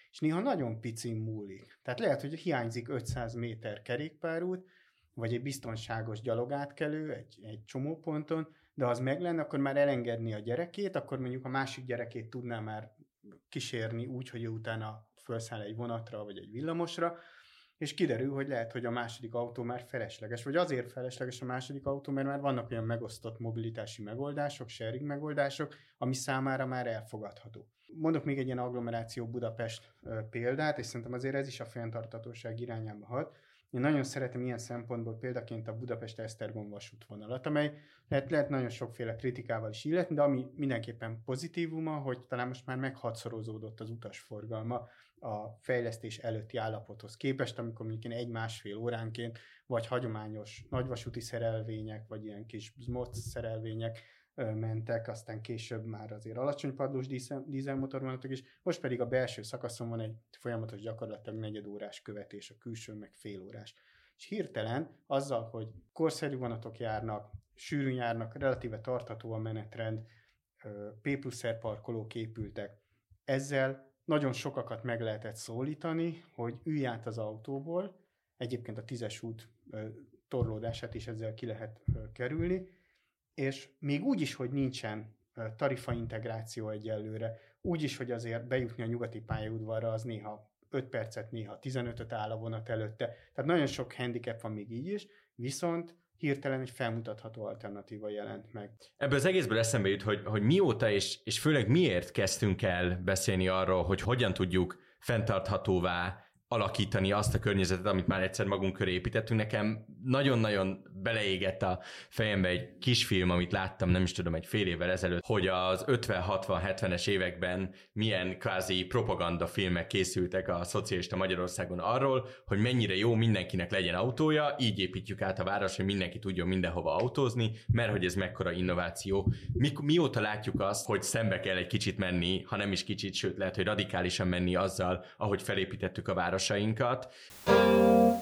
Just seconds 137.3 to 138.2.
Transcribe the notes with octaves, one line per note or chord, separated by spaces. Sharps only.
F2 G3 A#3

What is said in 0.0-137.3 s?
És néha nagyon picin múlik. Tehát lehet, hogy hiányzik 500 méter kerékpárút, vagy egy biztonságos gyalogátkelő egy, egy csomó ponton, de az meg lenne, akkor már elengedni a gyerekét, akkor mondjuk a másik gyerekét tudná már kísérni úgy, hogy ő utána felszáll egy vonatra vagy egy villamosra, és kiderül, hogy lehet, hogy a második autó már felesleges, vagy azért felesleges a második autó, mert már vannak olyan megosztott mobilitási megoldások, sharing megoldások, ami számára már elfogadható. Mondok még egy ilyen agglomeráció Budapest példát, és szerintem azért ez is a fenntartatóság irányába hat. Én nagyon szeretem ilyen szempontból példaként a Budapest-Esztergom vasútvonalat, amely lehet, lehet nagyon sokféle kritikával is illetni, de ami mindenképpen pozitívuma, hogy talán most már meghatszorozódott az utasforgalma a fejlesztés előtti állapothoz képest, amikor mondjuk egy-másfél óránként, vagy hagyományos nagyvasúti szerelvények, vagy ilyen kis zmoc szerelvények mentek, aztán később már azért alacsony padlós dízelmotorvonatok is, most pedig a belső szakaszon van egy folyamatos gyakorlatilag negyedórás követés, a külső meg fél órás. És hirtelen azzal, hogy korszerű vonatok járnak, sűrűn járnak, relatíve tartható a menetrend, P plusz parkolók épültek, ezzel nagyon sokakat meg lehetett szólítani, hogy ülj át az autóból, egyébként a tízes út torlódását is ezzel ki lehet kerülni, és még úgy is, hogy nincsen tarifa integráció egyelőre, úgy is, hogy azért bejutni a nyugati pályaudvarra az néha 5 percet, néha 15-öt áll a vonat előtte. Tehát nagyon sok handicap van még így is, viszont hirtelen egy felmutatható alternatíva jelent meg. Ebből az egészből eszembe jut, hogy, hogy mióta és, és főleg miért kezdtünk el beszélni arról, hogy hogyan tudjuk fenntarthatóvá alakítani azt a környezetet, amit már egyszer magunk köré építettünk. Nekem nagyon-nagyon beleégett a fejembe egy kisfilm, amit láttam, nem is tudom, egy fél évvel ezelőtt, hogy az 50-60-70-es években milyen kvázi propaganda filmek készültek a szocialista Magyarországon arról, hogy mennyire jó mindenkinek legyen autója, így építjük át a város, hogy mindenki tudjon mindenhova autózni, mert hogy ez mekkora innováció. Mi, mióta látjuk azt, hogy szembe kell egy kicsit menni, ha nem is kicsit, sőt lehet, hogy radikálisan menni azzal, ahogy felépítettük a város városainkat,